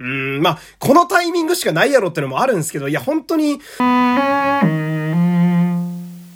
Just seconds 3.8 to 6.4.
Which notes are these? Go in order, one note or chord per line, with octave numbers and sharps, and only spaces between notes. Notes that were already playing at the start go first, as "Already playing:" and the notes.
Already playing: B3
C#4
D#3
F3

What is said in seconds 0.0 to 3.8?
うん、まあ、このタイミングしかないやろってのもあるんですけど、いや、本当に